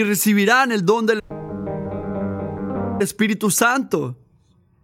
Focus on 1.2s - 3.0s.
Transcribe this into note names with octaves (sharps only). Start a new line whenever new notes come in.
D#3 G#3
G2
D#3 G3
G2
G#3
G2
G3
G2
D#3 G#3
G2
C4
G2 G3 A#3